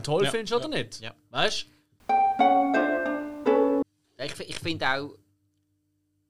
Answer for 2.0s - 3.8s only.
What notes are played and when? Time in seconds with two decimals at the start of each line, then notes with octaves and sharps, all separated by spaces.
2.09 G5
2.39 C#4 F#5
2.74 D4 F4 C5 E5
3.06 D4
3.46 C#4 A4 B4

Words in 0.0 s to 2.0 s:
toll Ja. findest oder Ja. nicht. Ja. Weißt